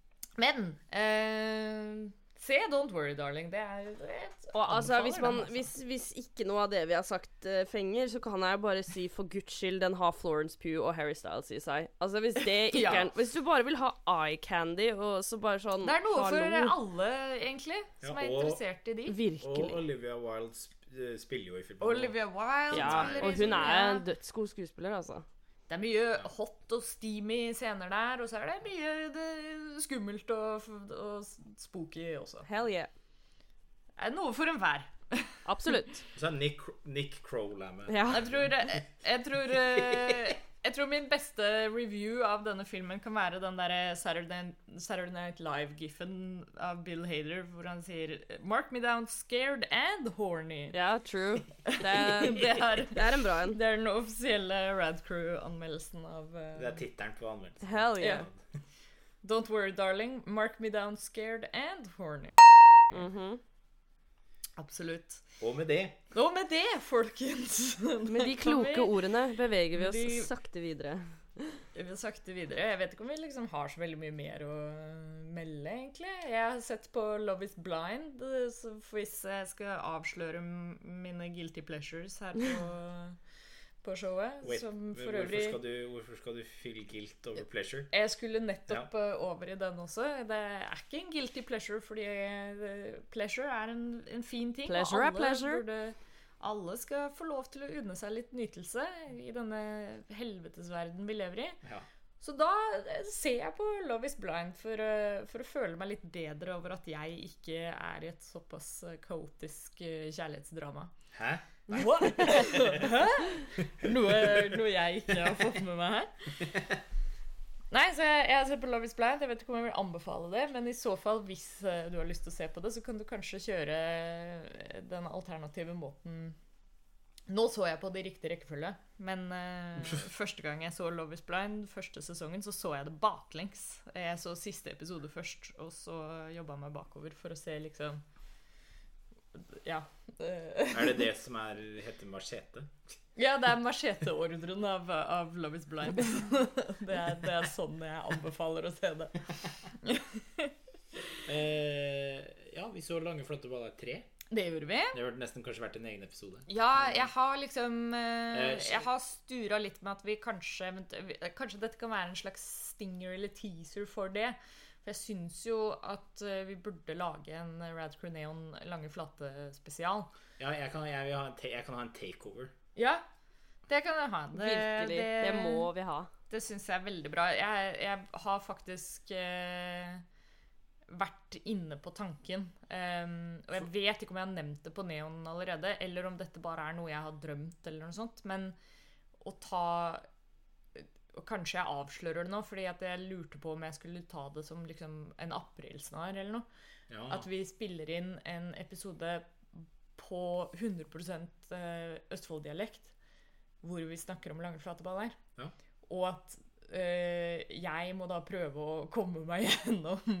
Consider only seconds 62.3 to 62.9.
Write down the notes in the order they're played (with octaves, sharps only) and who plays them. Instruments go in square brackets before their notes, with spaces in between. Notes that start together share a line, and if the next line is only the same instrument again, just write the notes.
[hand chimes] A#5